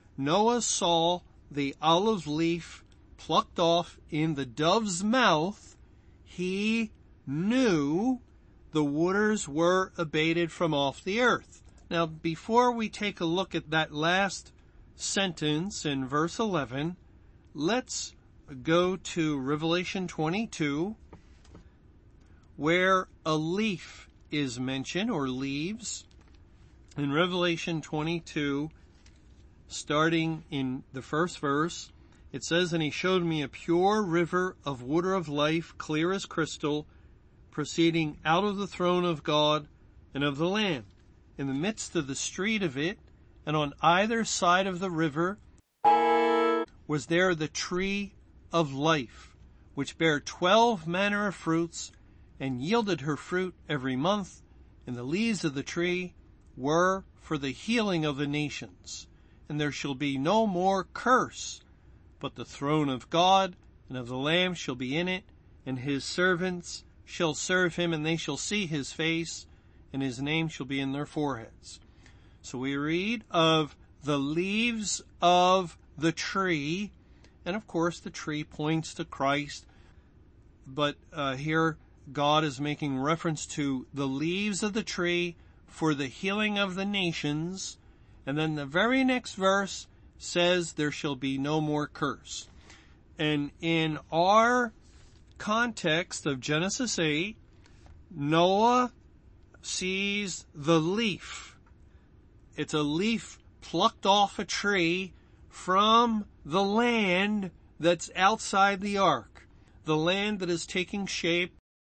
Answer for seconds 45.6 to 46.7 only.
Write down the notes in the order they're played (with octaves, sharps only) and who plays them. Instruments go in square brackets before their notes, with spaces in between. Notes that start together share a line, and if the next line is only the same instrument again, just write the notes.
[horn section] A#3 E4 A4 [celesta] G#5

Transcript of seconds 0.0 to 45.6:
Noah saw the olive leaf plucked off in the dove's mouth, he knew the waters were abated from off the earth. Now, before we take a look at that last sentence in verse 11, let's go to Revelation 22, where a leaf is mentioned, or leaves. In Revelation 22, starting in the first verse, it says, And he showed me a pure river of water of life, clear as crystal, proceeding out of the throne of God and of the Lamb. In the midst of the street of it, and on either side of the river,